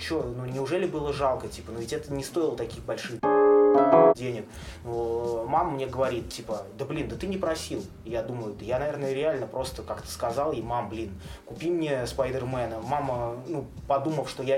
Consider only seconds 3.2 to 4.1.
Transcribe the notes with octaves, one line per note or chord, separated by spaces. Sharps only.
D4 G#4 C5 C#5
C#3 E5
E3 F#3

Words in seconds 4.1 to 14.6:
денег. Ну, мама мне говорит, типа, да блин, да ты не просил. Я думаю, да я, наверное, реально просто как-то сказал ей, мам, блин, купи мне Спайдермена. Мама, ну, подумав, что я